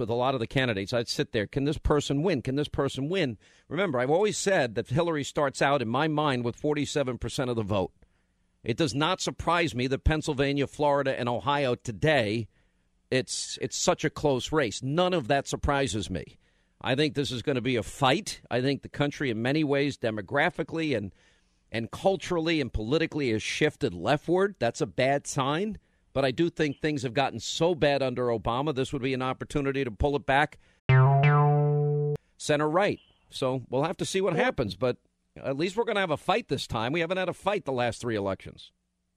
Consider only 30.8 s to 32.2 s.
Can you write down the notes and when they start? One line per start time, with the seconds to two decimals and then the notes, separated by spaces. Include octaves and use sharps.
30.89 C3
31.06 C#3
31.23 D3